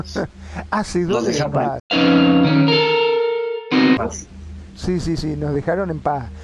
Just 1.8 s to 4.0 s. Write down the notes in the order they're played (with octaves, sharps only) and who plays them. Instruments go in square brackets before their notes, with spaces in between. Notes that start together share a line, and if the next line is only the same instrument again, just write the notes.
[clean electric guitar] F2 C#4 D#4 B4 F5
D#3 C#4
A4 A#4
B3 C4 D#4 F#4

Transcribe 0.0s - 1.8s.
Hacedores de paz.